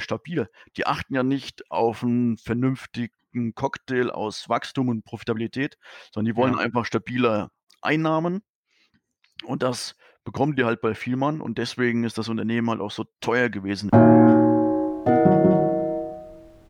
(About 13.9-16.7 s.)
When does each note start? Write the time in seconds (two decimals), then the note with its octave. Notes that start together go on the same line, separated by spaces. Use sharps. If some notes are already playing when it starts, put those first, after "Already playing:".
13.93 A#2 D#4 F#4 C#5 E5 G#5
15.06 B2 E4 A#4 D#5 F#5
15.25 F#3
15.44 F#3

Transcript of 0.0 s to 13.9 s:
stabil, die achten ja nicht auf einen vernünftig perfekten Cocktail aus Wachstum und Profitabilität, sondern die wollen ja. einfach stabile Einnahmen. Und das bekommen die halt bei Vielmann und deswegen ist das Unternehmen halt auch so teuer gewesen